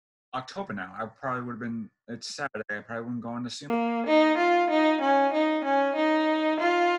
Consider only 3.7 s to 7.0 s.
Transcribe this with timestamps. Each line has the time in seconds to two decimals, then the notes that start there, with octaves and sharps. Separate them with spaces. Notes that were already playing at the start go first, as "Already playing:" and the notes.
Already playing: A#3
4.07 D#4
4.38 F4
4.70 D#4
5.01 C#4
5.33 D#4
5.65 C#4
5.96 D#4
6.60 F4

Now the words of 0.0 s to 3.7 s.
october now. I probably would have been it's saturday i probably wouldn't go in to see a